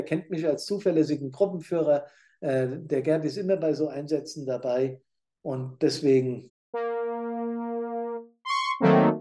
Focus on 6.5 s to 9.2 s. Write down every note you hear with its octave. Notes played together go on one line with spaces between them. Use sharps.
A#3
C6 C#6
D#3 F#3 A3 A#3 C4